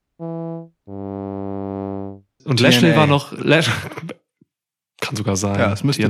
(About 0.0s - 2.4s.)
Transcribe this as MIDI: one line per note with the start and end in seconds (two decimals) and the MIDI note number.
0.21 0.62 52
0.89 2.15 43